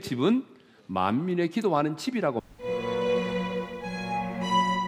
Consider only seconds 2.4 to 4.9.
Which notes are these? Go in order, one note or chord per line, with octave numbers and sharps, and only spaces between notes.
A#2 F#3 B4
A#2 F#3 G#5
B5